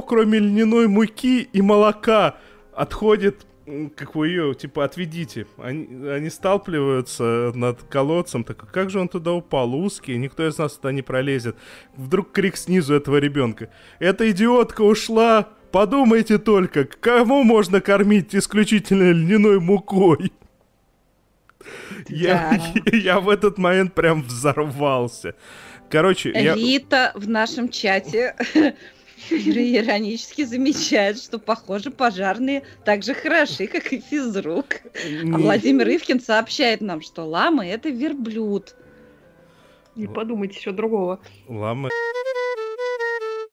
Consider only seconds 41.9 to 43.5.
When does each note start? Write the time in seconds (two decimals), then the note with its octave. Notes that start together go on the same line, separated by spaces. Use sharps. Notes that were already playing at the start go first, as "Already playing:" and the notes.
Already playing: A#4
42.13 B4
42.24 C5
42.34 B4
42.56 A4
42.77 B4
42.98 A#4
43.20 A4